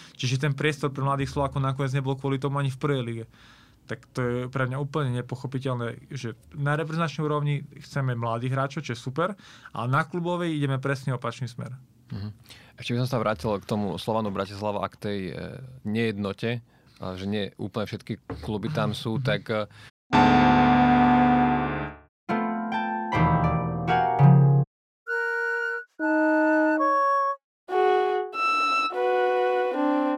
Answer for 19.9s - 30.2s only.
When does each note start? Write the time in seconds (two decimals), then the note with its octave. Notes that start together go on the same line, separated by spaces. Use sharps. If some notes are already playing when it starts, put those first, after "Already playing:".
20.13 D2 G#2 B3 A5
22.29 A3 B3 C4 F4
22.72 G5 A5
23.12 E1 D#2 C4 G4 C5 B5
23.44 D5
23.87 F#4 G4 A#4 F5 F#5 G#5
24.19 C#3 F3
25.07 A#4 F6 F#6
26.01 D#4 A5 F#6
26.79 C#5 C#6
27.70 F#4 G#4
28.36 E6
28.93 F#4 B4
29.75 C4 D4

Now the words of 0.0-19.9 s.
Čiže ten priestor pre mladých Slovákov nakoniec nebol kvôli tomu ani v prvej lige tak to je pre mňa úplne nepochopiteľné, že na reprezentačnej úrovni chceme mladých hráčov, čo je super, ale na klubovej ideme presne opačný smer. Uh-huh. Ešte by som sa vrátil k tomu Slovanu Bratislava a k tej e, nejednote, a že nie úplne všetky kluby tam sú, tak e,